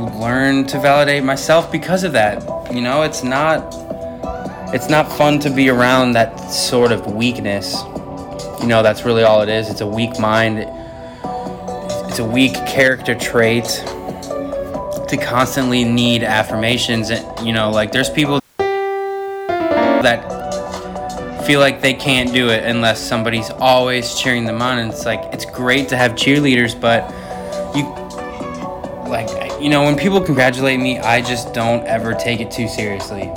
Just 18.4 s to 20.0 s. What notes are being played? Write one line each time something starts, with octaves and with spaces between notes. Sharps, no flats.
G4
F4
E4
D4
A#3
C#4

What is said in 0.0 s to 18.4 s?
learn to validate myself because of that. You know, it's not it's not fun to be around that sort of weakness. You know, that's really all it is. It's a weak mind. It's a weak character trait to constantly need affirmations and you know, like there's people